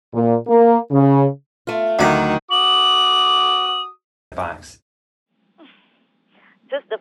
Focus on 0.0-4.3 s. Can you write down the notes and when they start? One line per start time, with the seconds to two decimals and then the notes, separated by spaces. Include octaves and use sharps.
0.14 A#2
0.48 A#3
0.91 C#3
1.67 A3 F4
1.99 D2 D#3 F#3 D5
2.51 F#4 D6 D#6 F#7